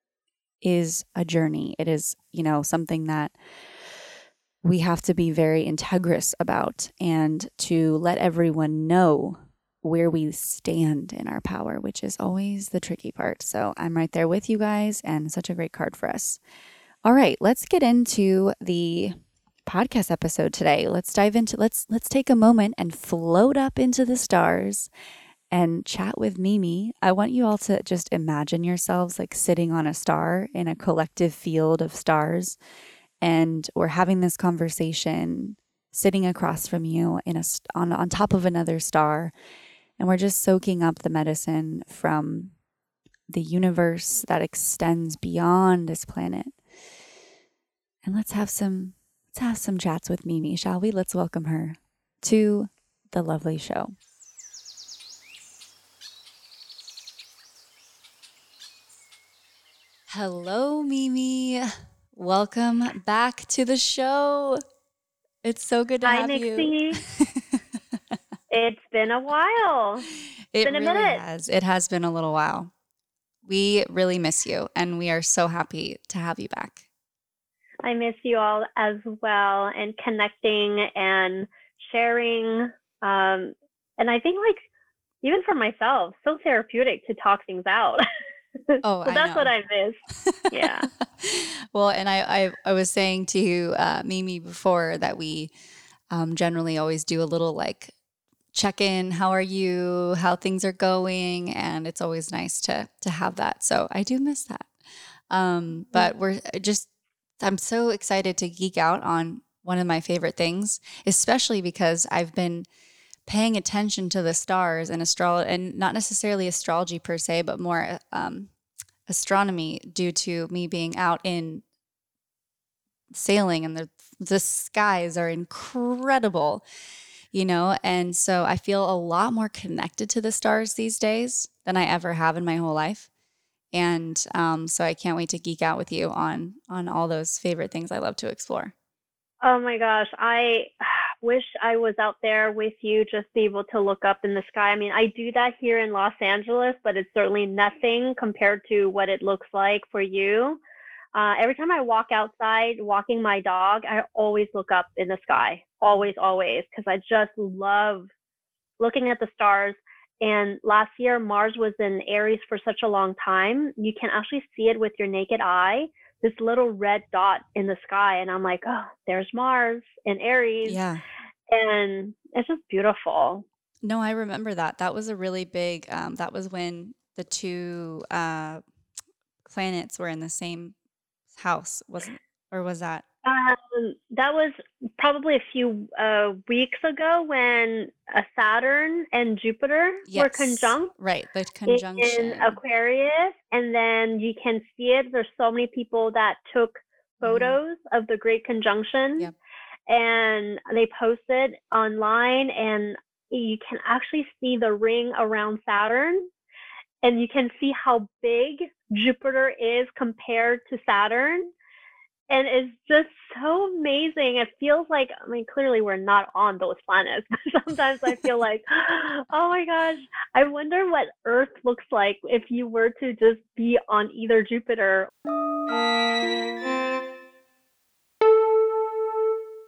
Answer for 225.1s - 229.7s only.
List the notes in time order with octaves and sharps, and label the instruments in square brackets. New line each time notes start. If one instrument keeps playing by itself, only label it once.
[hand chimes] D4 E5 D#6
[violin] A#3 B6 [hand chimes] A5 D#6 F6
[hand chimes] F4
[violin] C4 A6
[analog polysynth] A4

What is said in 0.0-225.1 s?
is a journey. It is, you know, something that we have to be very integrous about and to let everyone know where we stand in our power, which is always the tricky part. So I'm right there with you guys, and such a great card for us. All right, let's get into the podcast episode today. Let's dive into let's let's take a moment and float up into the stars and chat with Mimi. I want you all to just imagine yourselves like sitting on a star in a collective field of stars and we're having this conversation sitting across from you in a on on top of another star and we're just soaking up the medicine from the universe that extends beyond this planet. And let's have some let's have some chats with Mimi, shall we? Let's welcome her to the lovely show. Hello, Mimi. Welcome back to the show. It's so good to Hi, have Nixie. you. It's been a while. It been a really minute. has. It has been a little while. We really miss you, and we are so happy to have you back. I miss you all as well and connecting and sharing. Um, and I think, like, even for myself, so therapeutic to talk things out. Oh, so that's what I miss. Yeah. well, and I, I, I was saying to uh, Mimi before that we um, generally always do a little like check in. How are you? How things are going? And it's always nice to to have that. So I do miss that. Um, but we're just I'm so excited to geek out on one of my favorite things, especially because I've been paying attention to the stars and astrology, and not necessarily astrology per se, but more um, astronomy due to me being out in sailing and the the skies are incredible you know? And so i feel a lot more connected to the stars these days than i ever have in my whole life. And um, so i can't wait to geek out with you on on all those favorite things i love to explore. Oh my gosh, I wish I was out there with you, just able to look up in the sky. I mean, I do that here in Los Angeles, but it's certainly nothing compared to what it looks like for you. Uh, every time I walk outside, walking my dog, I always look up in the sky, always, always, because I just love looking at the stars. And last year, Mars was in Aries for such a long time, you can actually see it with your naked eye. This little red dot in the sky. And I'm like, oh, there's Mars and Aries. Yeah. And it's just beautiful. No, I remember that. That was a really big, um, that was when the two uh, planets were in the same house, wasn't or was that? Um, that was probably a few uh, weeks ago when uh, Saturn and Jupiter Yes. were conjunct Right, the conjunction. in Aquarius, and then you can see it. There's so many people that took photos of the Great Conjunction, Mm-hmm. Yep. and they posted online, and you can actually see the ring around Saturn, and you can see how big Jupiter is compared to Saturn. And it's just so amazing. It feels like, I mean, clearly we're not on those planets. Sometimes I feel like, oh my gosh, I wonder what Earth looks like if you were to just be on either Jupiter